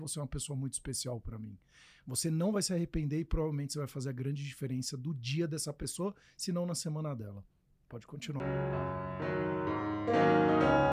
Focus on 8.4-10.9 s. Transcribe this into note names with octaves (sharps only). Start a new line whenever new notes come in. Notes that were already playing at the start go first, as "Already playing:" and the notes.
Already playing: C#2 C#3 F#3 C#4
F#2
D#3 F#3
G#2
A#3
D#3 F#3 C#4
D#4
C#2 C#4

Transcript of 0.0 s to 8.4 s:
você é uma pessoa muito especial para mim. Você não vai se arrepender e provavelmente você vai fazer a grande diferença do dia dessa pessoa, se não na semana dela. Pode continuar,